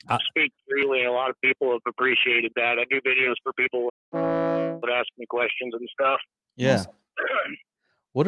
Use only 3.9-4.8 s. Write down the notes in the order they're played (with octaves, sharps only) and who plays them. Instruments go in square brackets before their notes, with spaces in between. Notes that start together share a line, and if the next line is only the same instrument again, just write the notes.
[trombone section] E3 C#4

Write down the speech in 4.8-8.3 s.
that ask me questions and stuff. Yeah. What